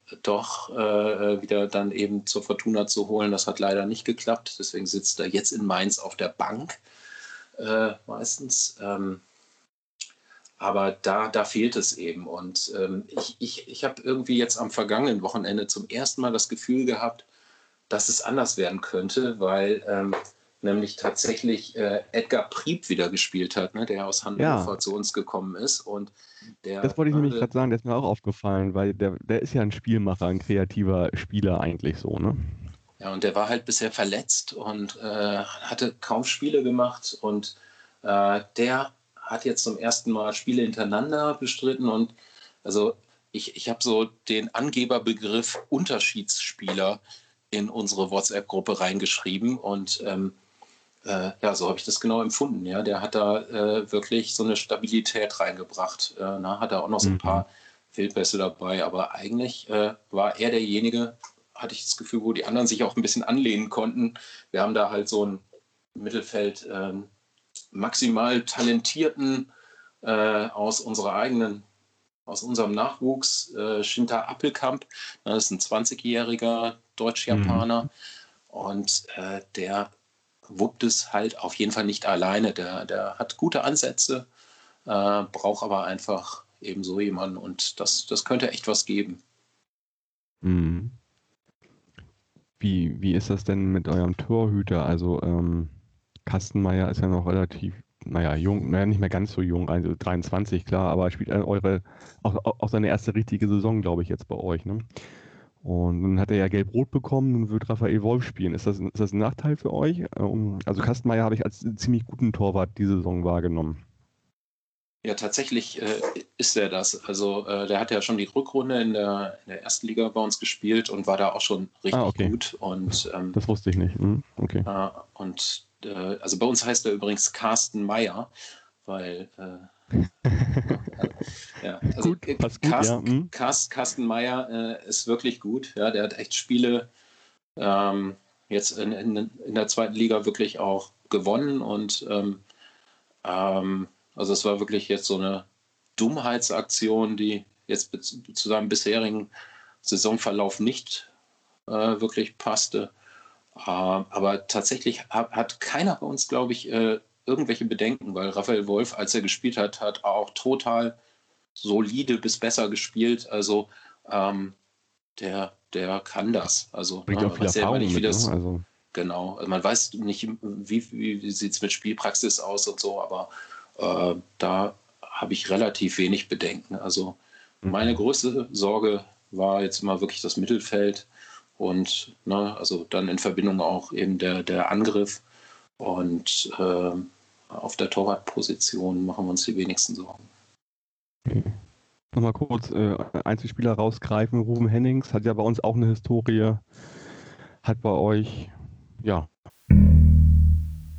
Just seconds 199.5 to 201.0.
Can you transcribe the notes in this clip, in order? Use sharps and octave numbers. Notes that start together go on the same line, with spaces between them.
D#1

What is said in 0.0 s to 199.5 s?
doch äh, wieder dann eben zur Fortuna zu holen. Das hat leider nicht geklappt. Deswegen sitzt er jetzt in Mainz auf der Bank. äh, meistens. Ähm, aber da, da fehlt es eben. Und ähm, ich, ich, ich habe irgendwie jetzt am vergangenen Wochenende zum ersten Mal das Gefühl gehabt, dass es anders werden könnte, weil ähm, nämlich tatsächlich äh, Edgar Prieb wieder gespielt hat, ne, der aus Hannover ja. zu uns gekommen ist. Und der, das wollte ich nämlich gerade sagen, der ist mir auch aufgefallen, weil der, der ist ja ein Spielmacher, ein kreativer Spieler eigentlich so, ne? Ja, und der war halt bisher verletzt und äh, hatte kaum Spiele gemacht und äh, der hat jetzt zum ersten Mal Spiele hintereinander bestritten und also ich, ich habe so den Angeberbegriff Unterschiedsspieler in unsere WhatsApp-Gruppe reingeschrieben und ähm, äh, ja, so habe ich das genau empfunden. Ja, der hat da äh, wirklich so eine Stabilität reingebracht. Äh, na, hat er auch noch so ein mhm. paar Fehlpässe dabei, aber eigentlich äh, war er derjenige, hatte ich das Gefühl, wo die anderen sich auch ein bisschen anlehnen konnten. Wir haben da halt so ein Mittelfeld ähm, maximal talentierten äh, aus unserer eigenen, aus unserem Nachwuchs, äh, Shinta Appelkamp. Das ist ein 20-jähriger Deutsch-Japaner. Mhm. Und der wuppt es halt auf jeden Fall nicht alleine. Der, der hat gute Ansätze, äh, braucht aber einfach eben so jemanden und das, das könnte echt was geben. Mhm. Wie, wie ist das denn mit eurem Torhüter? Also ähm, Kastenmeier ist ja noch relativ, naja, jung, naja, nicht mehr ganz so jung, also 23, klar, aber spielt eure, auch, auch seine erste richtige Saison, glaube ich, jetzt bei euch, ne? Und dann hat er ja gelb-rot bekommen und wird Raphael Wolf spielen. Ist das, ist das ein Nachteil für euch? Ähm, also Kastenmeier habe ich als ziemlich guten Torwart diese Saison wahrgenommen. Ja, tatsächlich äh, ist er das. Also äh, der hat ja schon die Rückrunde in der, in der ersten Liga bei uns gespielt und war da auch schon richtig ah, okay. gut. Und, ähm, das wusste ich nicht. Hm, okay. Äh, und äh, also bei uns heißt er übrigens Carsten Meyer, weil äh, ja, also gut, äh, Carsten, gut, ja. Hm. Carsten Meyer äh, ist wirklich gut. Ja, der hat echt Spiele ähm, jetzt in, in, in, der zweiten Liga wirklich auch gewonnen und ähm, ähm, also es war wirklich jetzt so eine Dummheitsaktion, die jetzt zu seinem bisherigen Saisonverlauf nicht äh, wirklich passte. Äh, aber tatsächlich hat, hat, keiner bei uns, glaube ich, äh, irgendwelche Bedenken, weil Raphael Wolf, als er gespielt hat, hat auch total solide bis besser gespielt. Also ähm, der, der kann das. Also Bringt ne, auch viel Erfahrung nicht, mit, das, ne? also. Genau. Also man weiß nicht, wie, wie, sieht es mit Spielpraxis aus und so, aber äh, da habe ich relativ wenig Bedenken. Also mhm. meine größte Sorge war jetzt immer wirklich das Mittelfeld und ne, also dann in Verbindung auch eben der, der Angriff und äh, auf der Torwartposition machen wir uns die wenigsten Sorgen. Okay. Nochmal kurz äh, Einzelspieler rausgreifen. Ruben Hennings hat ja bei uns auch eine Historie, hat bei euch, ja,